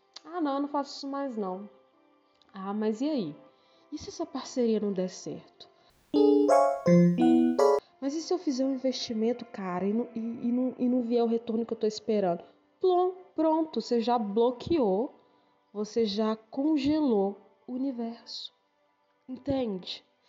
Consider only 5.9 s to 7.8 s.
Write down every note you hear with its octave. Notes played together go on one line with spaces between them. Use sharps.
D4 G#4 A4
C5 C#5 E5 F5 G#5 C#6
F3 C5
B3 E4 F#5
G#4 A4 C#5 D5 F5 B5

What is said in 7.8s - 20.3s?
Mas e se eu fizer um investimento, cara, e não, e, e não, e não vier o retorno que eu estou esperando? Plom, pronto, você já bloqueou, você já congelou universo. Entende?